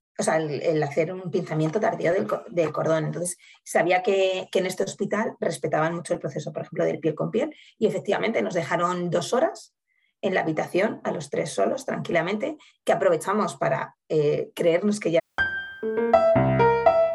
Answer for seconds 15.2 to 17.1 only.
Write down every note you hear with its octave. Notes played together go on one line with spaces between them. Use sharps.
G6
A3
A#3
E5
C2
A#4
E5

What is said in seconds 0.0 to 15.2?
o sea, el, hacer un pinzamiento tardío del, cordón. Entonces, sabía que, que, en este hospital respetaban mucho el proceso, por ejemplo, del piel con piel, y efectivamente nos dejaron dos horas en la habitación, a los tres solos, tranquilamente, que aprovechamos para eh, creernos que ya